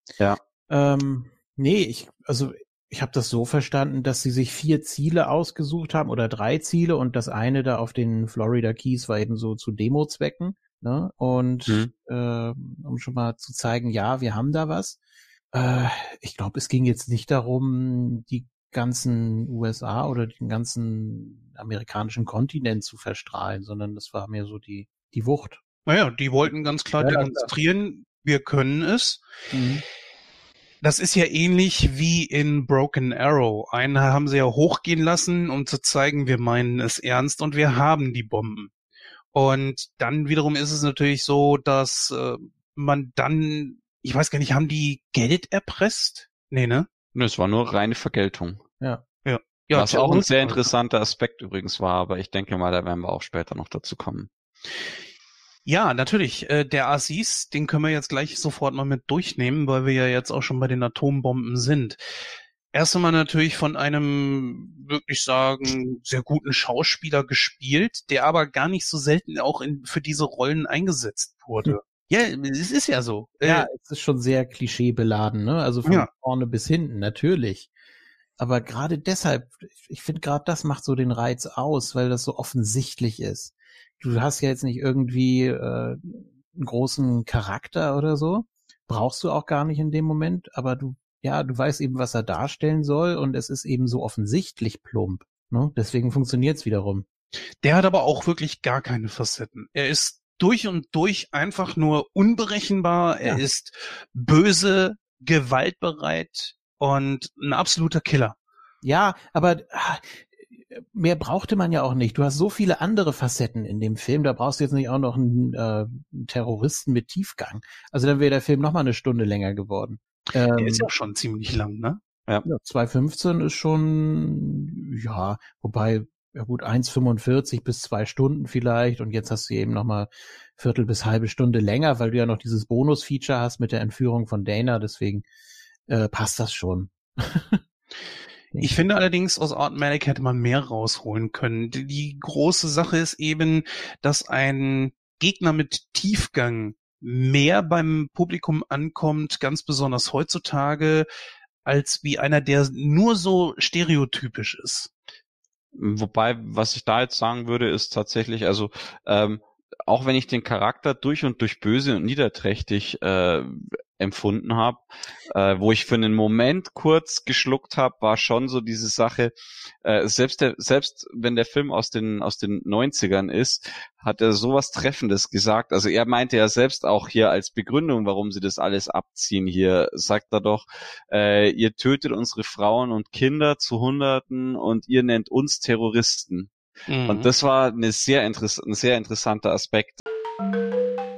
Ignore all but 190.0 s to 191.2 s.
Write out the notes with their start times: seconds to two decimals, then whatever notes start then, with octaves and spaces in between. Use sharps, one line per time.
190.06 A4
190.25 A#5
190.39 G3
190.53 A#4
190.72 B4
190.98 G5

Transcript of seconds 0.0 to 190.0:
Ja. Ähm, nee, ich, also ich habe das so verstanden, dass sie sich vier Ziele ausgesucht haben oder drei Ziele und das eine da auf den Florida Keys war eben so zu Demo-Zwecken. Ne? Und Mhm. äh, um schon mal zu zeigen, ja, wir haben da was. Äh, ich glaube, es ging jetzt nicht darum, die ganzen USA oder den ganzen amerikanischen Kontinent zu verstrahlen, sondern das war mehr so die, die Wucht. Naja, die wollten ganz klar Ja, demonstrieren, wir können es. Das ist ja ähnlich wie in Broken Arrow. Einen haben sie ja hochgehen lassen, um zu zeigen, wir meinen es ernst und wir haben die Bomben. Und dann wiederum ist es natürlich so, dass äh, man dann, ich weiß gar nicht, haben die Geld erpresst? Nee, ne? Nö, Es war nur reine Vergeltung. Ja, Was auch ein sehr interessant. interessanter Aspekt übrigens war, aber ich denke mal, da werden wir auch später noch dazu kommen. Ja, natürlich. Äh, der Asis, den können wir jetzt gleich sofort mal mit durchnehmen, weil wir ja jetzt auch schon bei den Atombomben sind. Erst einmal natürlich von einem, wirklich sagen, sehr guten Schauspieler gespielt, der aber gar nicht so selten auch in, für diese Rollen eingesetzt wurde. Ja, es ist ja so. Ja, äh, es ist schon sehr klischeebeladen, ne? Also von ja. vorne bis hinten, natürlich. Aber gerade deshalb, ich finde gerade das macht so den Reiz aus, weil das so offensichtlich ist. Du hast ja jetzt nicht irgendwie äh, einen großen Charakter oder so. Brauchst du auch gar nicht in dem Moment, aber du, ja, du weißt eben, was er darstellen soll und es ist eben so offensichtlich plump. Ne? Deswegen funktioniert's wiederum. Der hat aber auch wirklich gar keine Facetten. Er ist durch und durch einfach nur unberechenbar. Er ja. ist böse, gewaltbereit, und ein absoluter Killer. Ja, aber ah, mehr brauchte man ja auch nicht. Du hast so viele andere Facetten in dem Film, da brauchst du jetzt nicht auch noch einen, äh, Terroristen mit Tiefgang. Also dann wäre der Film noch mal eine Stunde länger geworden. Ähm, der ist ja schon ziemlich lang, ne? Ja. ja 2,15 ist schon, ja, wobei, ja gut, 1,45 bis zwei Stunden vielleicht und jetzt hast du eben noch mal Viertel bis halbe Stunde länger, weil du ja noch dieses Bonus-Feature hast mit der Entführung von Dana, deswegen äh, passt das schon. Ich finde allerdings, aus Automatic hätte man mehr rausholen können. Die, große Sache ist eben, dass ein Gegner mit Tiefgang mehr beim Publikum ankommt, ganz besonders heutzutage, als wie einer, der nur so stereotypisch ist. Wobei, was ich da jetzt sagen würde, ist tatsächlich, also ähm, auch wenn ich den Charakter durch und durch böse und niederträchtig äh, empfunden habe. Äh, wo ich für einen Moment kurz geschluckt habe, war schon so diese Sache, äh, selbst, der, selbst wenn der Film aus den, aus den 90ern ist, hat er sowas Treffendes gesagt. Also er meinte ja selbst auch hier als Begründung, warum sie das alles abziehen hier, sagt er doch, äh, ihr tötet unsere Frauen und Kinder zu Hunderten und ihr nennt uns Terroristen. Mhm. Und das war eine sehr interess ein sehr interessanter Aspekt.